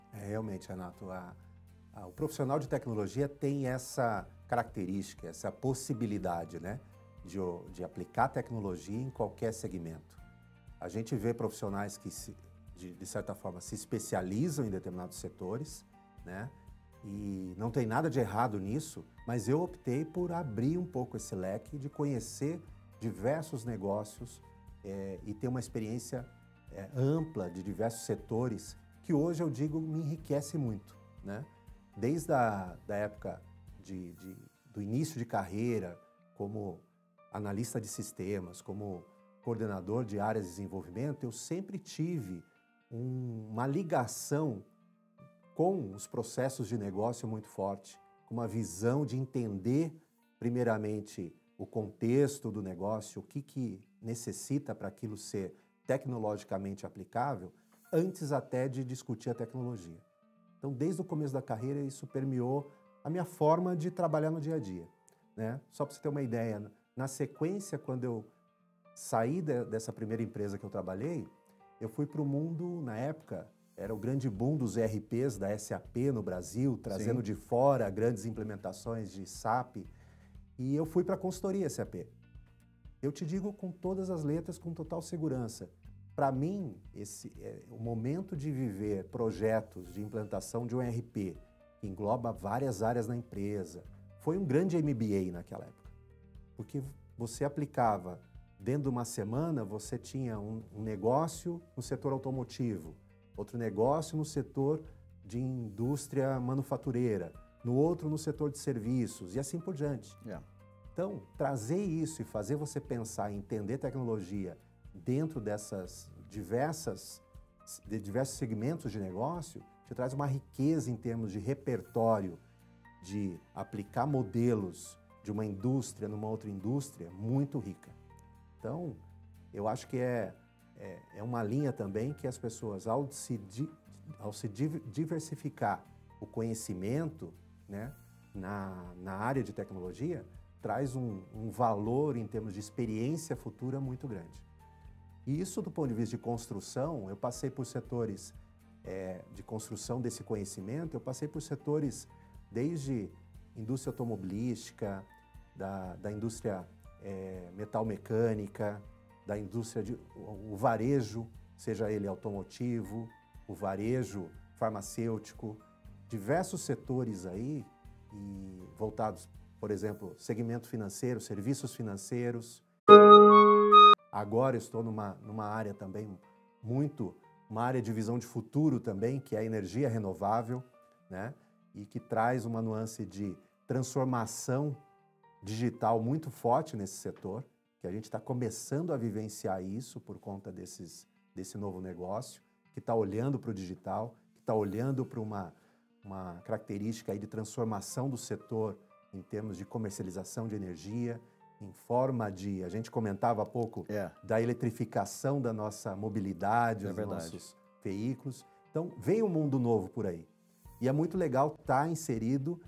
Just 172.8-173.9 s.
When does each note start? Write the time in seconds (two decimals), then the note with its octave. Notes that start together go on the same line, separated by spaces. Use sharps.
172.88 G#3 D#6
173.09 D#6
173.29 C#6
173.72 D#6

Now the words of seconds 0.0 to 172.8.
É, realmente, Renato, a, a, o profissional de tecnologia tem essa característica, essa possibilidade, né, de, de aplicar tecnologia em qualquer segmento. A gente vê profissionais que, se, de, de, certa forma, se especializam em determinados setores, né? E não tem nada de errado nisso, mas eu optei por abrir um pouco esse leque de conhecer diversos negócios é, e ter uma experiência é, ampla de diversos setores que hoje eu digo me enriquece muito, né? Desde a da época de, de, do início de carreira, como analista de sistemas, como coordenador de áreas de desenvolvimento, eu sempre tive um, uma ligação com os processos de negócio muito forte, com uma visão de entender, primeiramente, o contexto do negócio, o que, que necessita para aquilo ser tecnologicamente aplicável, antes até de discutir a tecnologia. Então, desde o começo da carreira, isso permeou a minha forma de trabalhar no dia a dia. Né? Só para você ter uma ideia, na sequência, quando eu saí de, dessa primeira empresa que eu trabalhei, eu fui para o mundo, na época, era o grande boom dos ERPs da SAP no Brasil, trazendo Sim. de fora grandes implementações de SAP. E eu fui para a consultoria SAP. Eu te digo com todas as letras, com total segurança. para mim, esse, é, o momento de viver projetos de implantação de um ERP que engloba várias áreas na empresa, foi um grande MBA naquela época. Porque você aplicava, dentro de uma semana, você tinha um, um negócio no setor automotivo, outro negócio no setor de indústria manufatureira, no outro no setor de serviços e assim por diante. Yeah. Então, trazer isso e fazer você pensar entender tecnologia dentro dessas diversas de diversos segmentos de negócio te traz uma riqueza em termos de repertório, de aplicar modelos de uma indústria numa outra indústria muito rica. Então, eu acho que é, é, é uma linha também que as pessoas, ao se, di, ao se diversificar o conhecimento né, na, na área de tecnologia, traz um, um valor em termos de experiência futura muito grande. E isso, do ponto de vista de construção, eu passei por setores é, de construção desse conhecimento, eu passei por setores desde indústria automobilística, da, da indústria é, metalmecânica, da indústria de o, varejo, seja ele automotivo, o varejo farmacêutico, diversos setores aí e voltados, por exemplo, segmento financeiro, serviços financeiros.